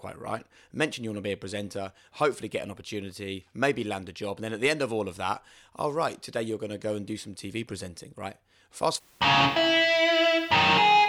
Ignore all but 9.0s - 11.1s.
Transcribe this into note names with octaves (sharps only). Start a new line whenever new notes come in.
D#2 C#3
E4
F#2 D#3
G#4